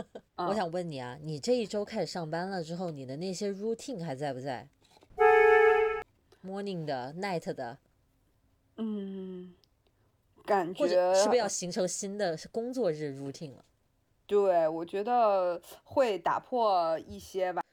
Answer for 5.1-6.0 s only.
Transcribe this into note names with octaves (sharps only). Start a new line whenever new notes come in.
G#4 A4 F#5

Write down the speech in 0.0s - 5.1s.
我想问你啊，你这一周开始上班了之后，你的那些 routine 还在不在